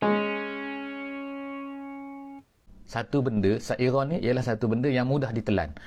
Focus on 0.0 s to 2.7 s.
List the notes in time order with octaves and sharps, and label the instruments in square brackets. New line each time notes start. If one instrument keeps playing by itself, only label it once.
[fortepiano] G#3 [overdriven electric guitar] C#4